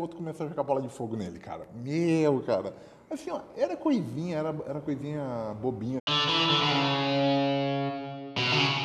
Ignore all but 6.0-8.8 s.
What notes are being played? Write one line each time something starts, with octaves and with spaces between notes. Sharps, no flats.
D3
E3
D3
D3
C#3
B2
D3
C#3